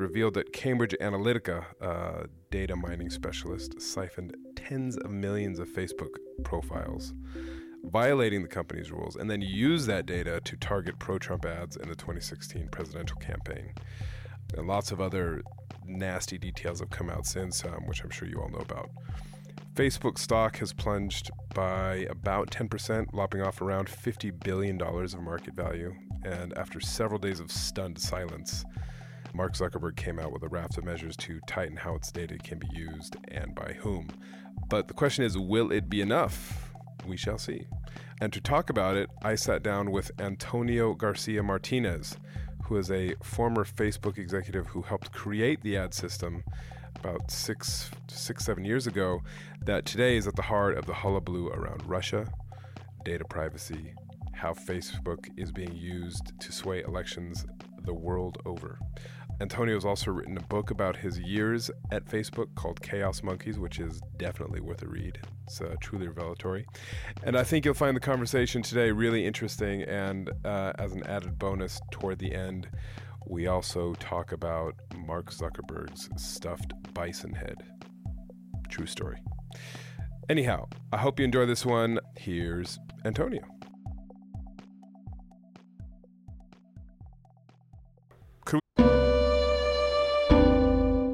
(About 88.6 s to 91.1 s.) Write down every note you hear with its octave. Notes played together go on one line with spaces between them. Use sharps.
C2 A#3 B3 B4 D5
G1 D#2 C4 D4 B4